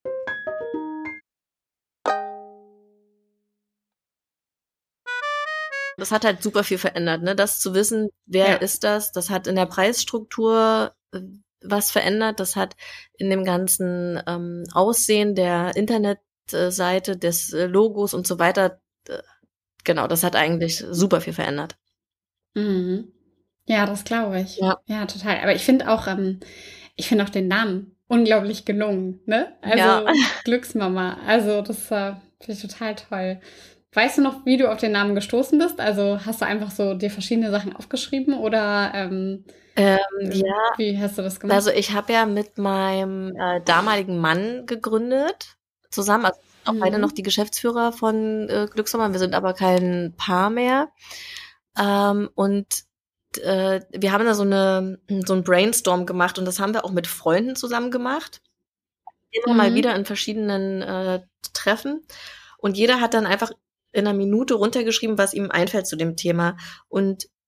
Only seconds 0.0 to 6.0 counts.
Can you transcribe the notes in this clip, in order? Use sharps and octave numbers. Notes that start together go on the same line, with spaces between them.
C5
G#6
D#5
A#4
D#4
C7
G#3 D#5 G5
B4
D5
D#5
C#5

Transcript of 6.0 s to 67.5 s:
das hat halt super viel verändert, ne? Das zu wissen, wer ja. ist das, das hat in der Preisstruktur äh, was verändert, das hat in dem ganzen ähm, Aussehen der Internetseite, des äh, Logos und so weiter, äh, genau, das hat eigentlich super viel verändert. Mhm. Ja, das glaube ich. Ja. ja, total. Aber ich finde auch, ähm, ich finde auch den Namen unglaublich gelungen, ne? Also ja. Glücksmama. Also das äh, finde ich total toll. Weißt du noch, wie du auf den Namen gestoßen bist? Also hast du einfach so dir verschiedene Sachen aufgeschrieben oder ähm, ähm, ja. wie hast du das gemacht? Also ich habe ja mit meinem äh, damaligen Mann gegründet zusammen. Also auch mhm. beide noch die Geschäftsführer von äh, Glücksmama. Wir sind aber kein Paar mehr. Ähm, und äh, wir haben da so eine so ein Brainstorm gemacht und das haben wir auch mit Freunden zusammen gemacht. Immer mhm. mal wieder in verschiedenen äh, Treffen. Und jeder hat dann einfach in einer Minute runtergeschrieben, was ihm einfällt zu dem Thema. Und